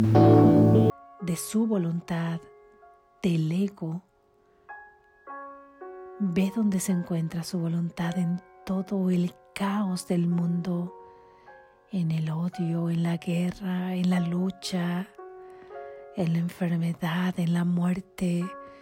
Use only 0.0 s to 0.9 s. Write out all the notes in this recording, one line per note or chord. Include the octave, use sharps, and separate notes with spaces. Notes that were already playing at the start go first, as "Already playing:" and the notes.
Already playing: A2
E3 A3 D4 F#4
A2
F3 A3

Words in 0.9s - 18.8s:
de su voluntad, del ego. Ve dónde se encuentra su voluntad en todo el caos del mundo, en el odio, en la guerra, en la lucha, en la enfermedad, en la muerte,